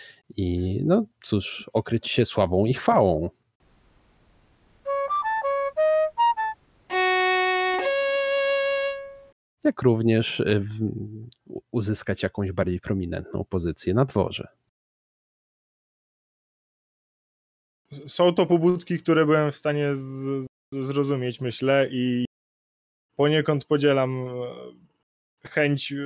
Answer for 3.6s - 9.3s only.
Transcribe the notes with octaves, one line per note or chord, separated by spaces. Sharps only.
C#5
D6
A5
C#5
D#5
A#5
A5
F#4
C#5